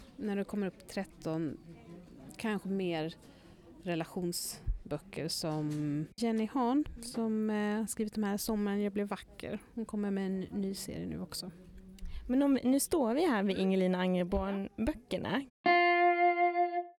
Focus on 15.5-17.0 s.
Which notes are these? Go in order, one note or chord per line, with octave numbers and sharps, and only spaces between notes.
F4